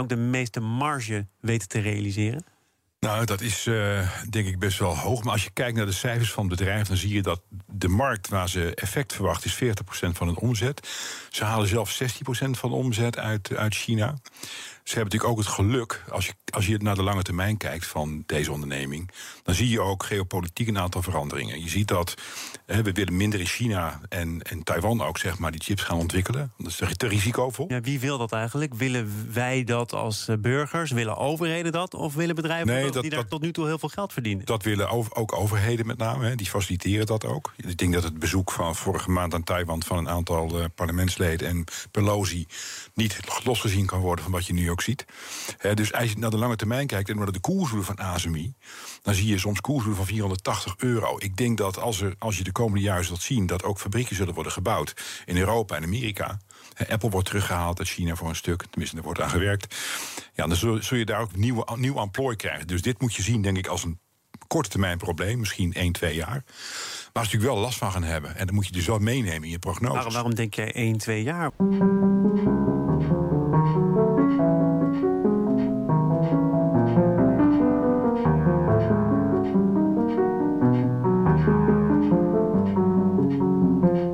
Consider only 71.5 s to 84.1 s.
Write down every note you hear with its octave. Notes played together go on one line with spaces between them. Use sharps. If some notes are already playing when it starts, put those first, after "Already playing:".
G3
G3
G3
G#3
C#2
C#2
D#2
F3
D3
D#3
F#3
A3
C#4
E3
C#4
C#4
F#4
G#3
C3
C3
D#3
E3
C#4
E3
A#2
F3
C2
D4
B3
B3
A#3
D#2
F3
A2
G#3
C#4
F#4
G3
D#4
A#3
F#4
D4
B2
B2
F#3
D#2
G#3
G#3
D4
F3
A3
G2
F#3
G2
C#3
F#3
F2
F3